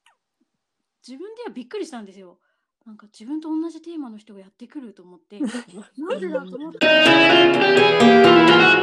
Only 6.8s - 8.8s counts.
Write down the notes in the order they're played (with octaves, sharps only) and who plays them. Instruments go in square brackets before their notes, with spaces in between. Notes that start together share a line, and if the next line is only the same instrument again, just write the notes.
[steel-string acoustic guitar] E2 [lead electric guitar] D#4
[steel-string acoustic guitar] C#3 [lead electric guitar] E4
[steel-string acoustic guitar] E2 [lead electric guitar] F4
[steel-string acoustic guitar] E2
[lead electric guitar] G4
[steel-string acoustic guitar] E3 [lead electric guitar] G#4
[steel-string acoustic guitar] A#3 [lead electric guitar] G4
[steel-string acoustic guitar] E3 [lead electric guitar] F4
[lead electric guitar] E4
[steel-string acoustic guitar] G#2 [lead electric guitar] F4
[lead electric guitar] F#4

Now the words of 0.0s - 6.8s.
自分ではびっくりしたんですよなんか自分と同じテーマの人がやってくると思ってなんでだと思って。